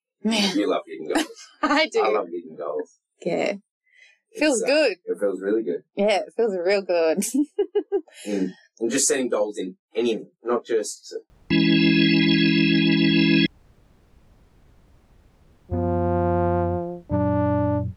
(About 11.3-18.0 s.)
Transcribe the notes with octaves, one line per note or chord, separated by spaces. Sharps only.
E3 G#3 C#4 E4
F#2 F3 B3
F#2 A#2 F#3 D4